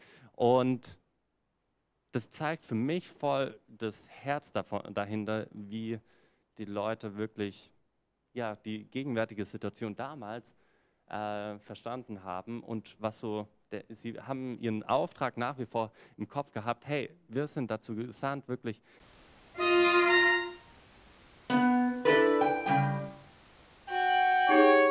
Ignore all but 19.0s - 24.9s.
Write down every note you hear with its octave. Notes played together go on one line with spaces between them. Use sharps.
F4 D#5
A#5
B3
D4 E4 A4 B4
G5
C#3 G3 G5
F#4 G5
D#4 G4 G#4 C#5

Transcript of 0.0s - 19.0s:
Und das zeigt für mich voll das Herz davon, dahinter, wie die Leute wirklich ja, die gegenwärtige Situation damals äh, verstanden haben und was so, der, sie haben ihren Auftrag nach wie vor im Kopf gehabt, hey, wir sind dazu gesandt, wirklich